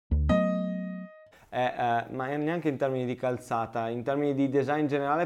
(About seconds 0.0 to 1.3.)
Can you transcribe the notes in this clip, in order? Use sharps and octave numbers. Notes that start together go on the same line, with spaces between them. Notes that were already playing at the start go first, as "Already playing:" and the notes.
D2
F#3 A3 B3 D#5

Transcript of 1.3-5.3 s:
è, eh, ma neanche in termini di calzata, in termini di design generale